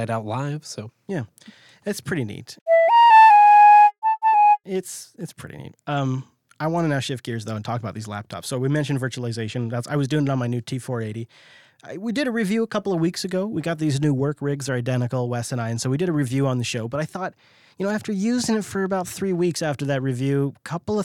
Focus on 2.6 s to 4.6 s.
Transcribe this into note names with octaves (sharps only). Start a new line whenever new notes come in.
E5
A#5
A5
G#5
A5
A5
G#5